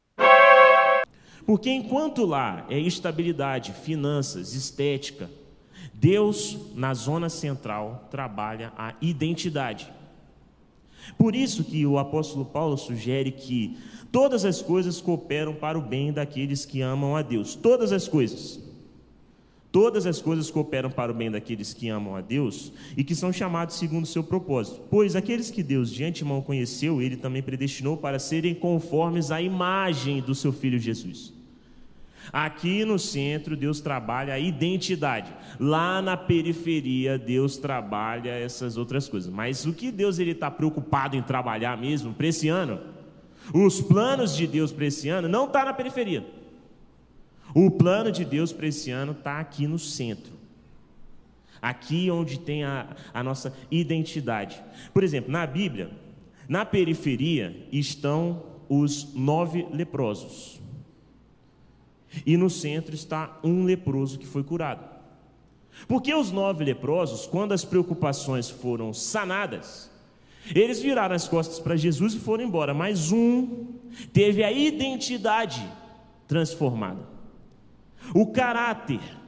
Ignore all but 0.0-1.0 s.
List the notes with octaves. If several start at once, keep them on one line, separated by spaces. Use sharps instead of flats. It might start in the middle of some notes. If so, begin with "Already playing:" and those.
C5 C#5 E5 G5